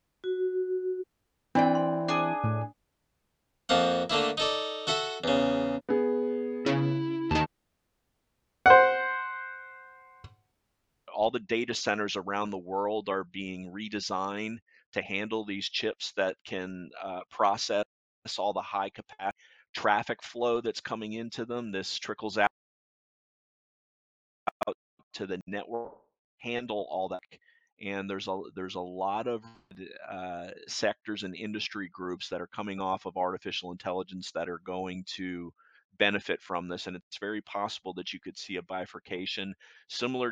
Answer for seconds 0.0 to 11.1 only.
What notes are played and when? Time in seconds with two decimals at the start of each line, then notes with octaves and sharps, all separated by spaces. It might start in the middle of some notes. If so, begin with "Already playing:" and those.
0.24 F#4
1.55 E3 C4 D4 D5 G5
1.75 C6
2.08 D4 G#4
2.44 A2
3.69 F2 F3 A#3 F#5
4.10 D3 A3 A#3 E4
4.37 D#4 A4 D5
4.87 F#4 A4 E5 F#5
5.24 E2 C#3
5.89 B3 G#4
6.66 C#3 E4
7.31 D#2 D#3 A5
8.66 C5 F#5